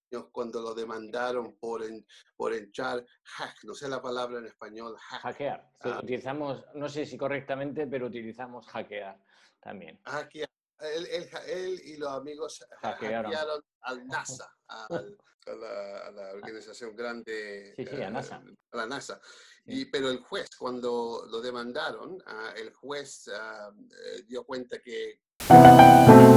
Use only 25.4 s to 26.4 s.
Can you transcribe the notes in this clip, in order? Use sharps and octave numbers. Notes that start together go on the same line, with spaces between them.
C3 E3 B3 F#5
F#5
G5
B2 A3 C4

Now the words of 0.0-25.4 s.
años cuando lo demandaron por, en- por entrar hack, no sé la palabra en español, hack. Hackear. Sí, Ah. Utilizamos, no sé si correctamente, pero utilizamos hackear también. hackear. Él, él- él y los amigos ha- Hackearon. hackearon al NASA, al- a, la, a la organización grande, Sí, sí, a eh, NASA. a la NASA. Y, pero el juez, cuando lo demandaron, ah, el juez ah, eh, dio cuenta que,